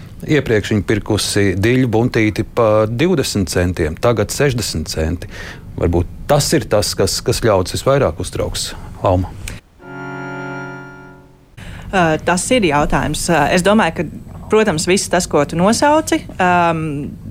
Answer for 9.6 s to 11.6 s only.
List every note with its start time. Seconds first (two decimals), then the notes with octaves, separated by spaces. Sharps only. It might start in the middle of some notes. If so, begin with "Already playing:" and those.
9.84 C#3 F#3 D4 F6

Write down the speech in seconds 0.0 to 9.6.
iepriekš viņa pirkusi diļu buntīti par 20 centiem, tagad 60 centi. Varbūt tas ir tas, kas, kas ļaudis visvairāk uztrauks Alma.